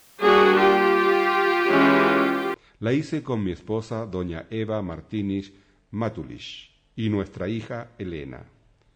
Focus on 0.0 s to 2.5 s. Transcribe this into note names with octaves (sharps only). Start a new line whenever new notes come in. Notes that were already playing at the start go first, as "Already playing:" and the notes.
G3 A#3 D4 F#4 G#4
F4 G4
E3 G#3 C#4